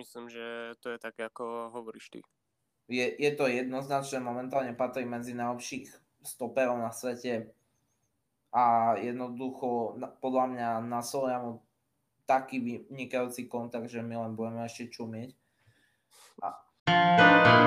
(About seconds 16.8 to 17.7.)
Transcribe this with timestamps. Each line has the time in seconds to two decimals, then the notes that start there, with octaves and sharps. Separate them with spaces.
16.87 F3
17.17 D4 D#4 B4 C5
17.45 A#2 E4 G#4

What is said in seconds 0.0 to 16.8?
myslím, že to je tak, ako hovoríš ty. Je, je to jednoznačne, momentálne patrí medzi najlepších stoperov na svete a jednoducho podľa mňa nasolia mu taký vynikajúci kontakt, že my len budeme ešte čumieť. A,